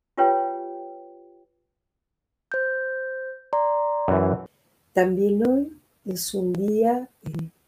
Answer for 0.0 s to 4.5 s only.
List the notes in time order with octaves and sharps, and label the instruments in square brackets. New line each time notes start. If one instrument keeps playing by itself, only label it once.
[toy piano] F4 G4 B4 C#5 G5
[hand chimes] C5 G6
D5 A#5 C6
[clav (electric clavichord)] F#2 E3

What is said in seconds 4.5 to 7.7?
También hoy es un día eh,